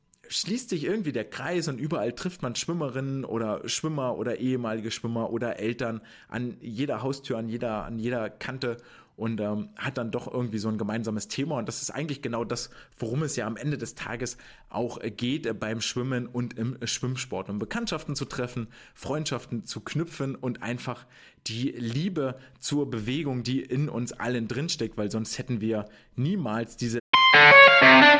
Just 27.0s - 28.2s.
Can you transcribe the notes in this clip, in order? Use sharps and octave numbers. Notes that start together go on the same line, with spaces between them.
C6
D3
C#5
F5
C3
D4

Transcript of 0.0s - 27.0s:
schließt sich irgendwie der Kreis und überall trifft man Schwimmerinnen oder Schwimmer oder ehemalige Schwimmer oder Eltern an jeder Haustür, an jeder, an jeder Kante und ähm, hat dann doch irgendwie so ein gemeinsames Thema. Und das ist eigentlich genau das, worum es ja am Ende des Tages auch geht äh, beim Schwimmen und im Schwimmsport. Um Bekanntschaften zu treffen, Freundschaften zu knüpfen und einfach die Liebe zur Bewegung, die in uns allen drinsteckt, weil sonst hätten wir niemals diese